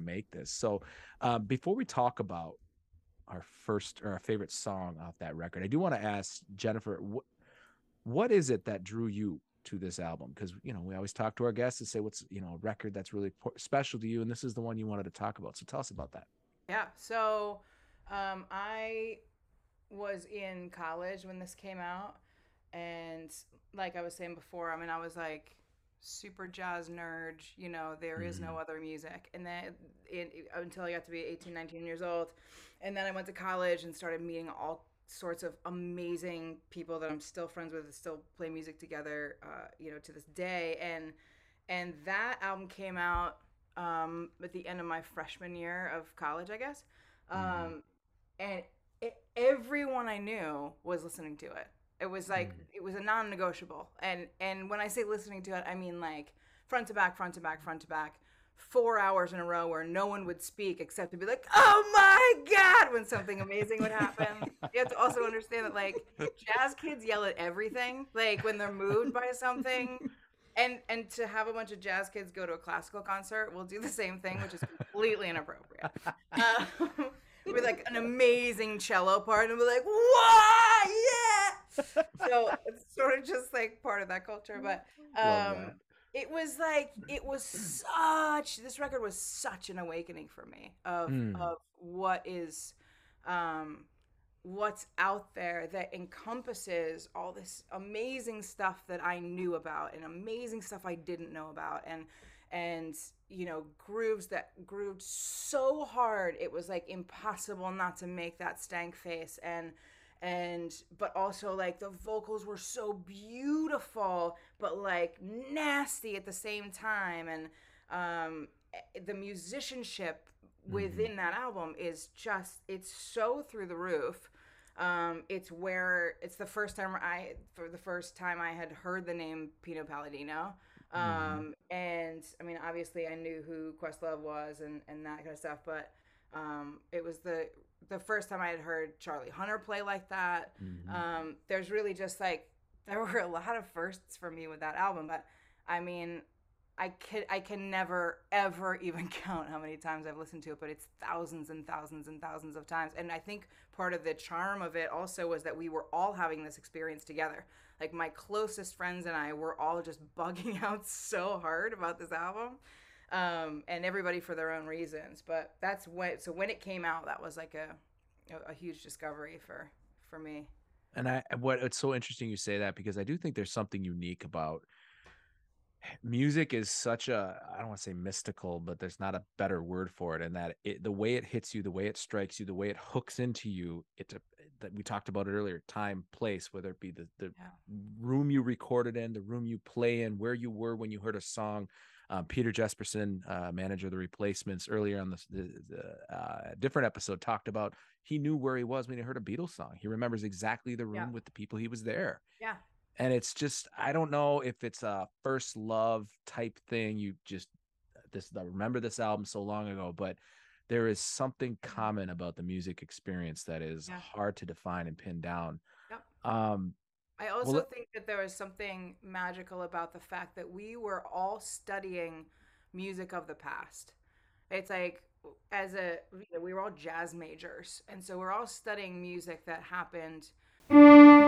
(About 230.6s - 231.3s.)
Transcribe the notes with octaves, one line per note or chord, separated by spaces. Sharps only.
D4